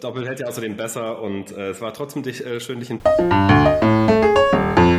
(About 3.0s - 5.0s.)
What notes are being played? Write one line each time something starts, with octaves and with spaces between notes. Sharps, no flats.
D#5
F3
G2
D2
D#5
A2
A3
G#4
C#5
D#1
F2